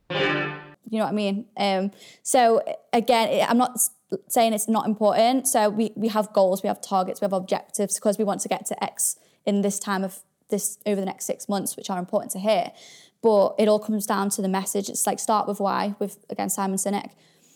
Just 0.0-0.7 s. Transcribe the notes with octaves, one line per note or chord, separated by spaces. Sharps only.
D3 F3 G3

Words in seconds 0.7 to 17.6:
You know what I mean? Um, so again, I'm not saying it's not important. So we we have goals, we have targets, we have objectives because we want to get to X in this time of this over the next six months, which are important to hear. But it all comes down to the message. It's like start with why with again Simon Sinek.